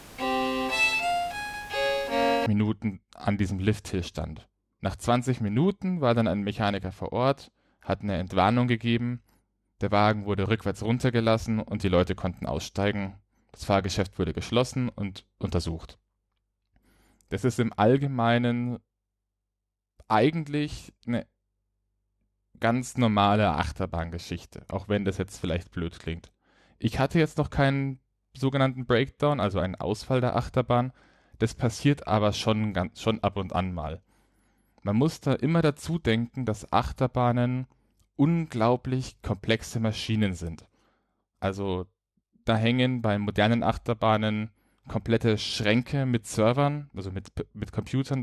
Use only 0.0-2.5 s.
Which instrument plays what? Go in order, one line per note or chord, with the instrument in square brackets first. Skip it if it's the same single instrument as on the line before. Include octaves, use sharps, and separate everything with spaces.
[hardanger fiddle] C4 G4
E5 A5
F5
G#5
G#4 C#5
A#3 C#4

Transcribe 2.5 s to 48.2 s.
Minuten an diesem Lifthill stand. Nach 20 Minuten war dann ein Mechaniker vor Ort, hat eine Entwarnung gegeben, der Wagen wurde rückwärts runtergelassen und die Leute konnten aussteigen. Das Fahrgeschäft wurde geschlossen und untersucht. Das ist im Allgemeinen eigentlich eine ganz normale Achterbahngeschichte, auch wenn das jetzt vielleicht blöd klingt. Ich hatte jetzt noch keinen sogenannten Breakdown, also einen Ausfall der Achterbahn. Das passiert aber schon, ganz, schon ab und an mal. Man muss da immer dazu denken, dass Achterbahnen unglaublich komplexe Maschinen sind. Also da hängen bei modernen Achterbahnen komplette Schränke mit Servern, also mit, mit Computern